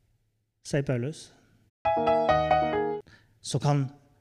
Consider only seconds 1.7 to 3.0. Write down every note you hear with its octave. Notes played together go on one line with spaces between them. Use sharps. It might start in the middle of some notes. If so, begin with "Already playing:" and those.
E5 G#5
D#3 A#3
E5 G#5
D#2 D#5 F#5
D#5 F#5
D#3 A#3
G#4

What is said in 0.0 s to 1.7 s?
sier Paulus,